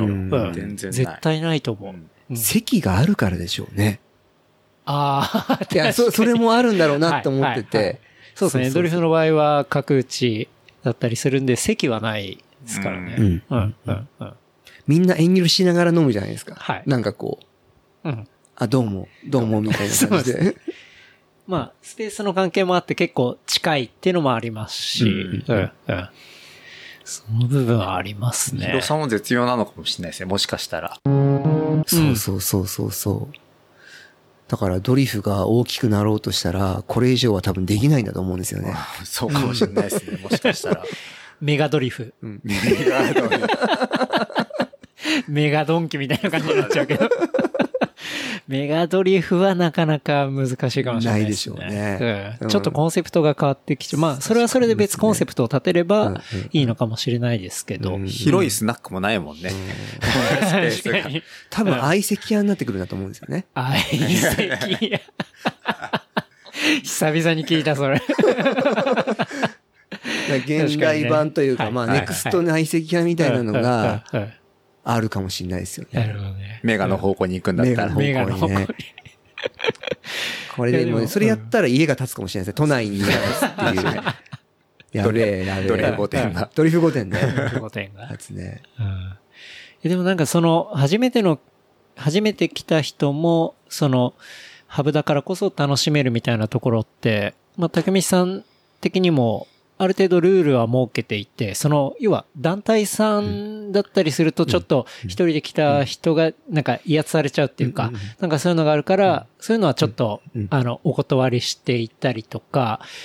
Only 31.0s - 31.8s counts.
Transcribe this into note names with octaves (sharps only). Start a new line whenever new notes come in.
C#3
D#3